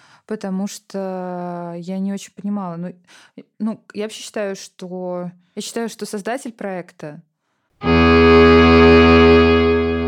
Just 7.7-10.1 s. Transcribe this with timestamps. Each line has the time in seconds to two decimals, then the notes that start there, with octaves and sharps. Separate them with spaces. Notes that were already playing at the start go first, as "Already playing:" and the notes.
7.84 E2 G#4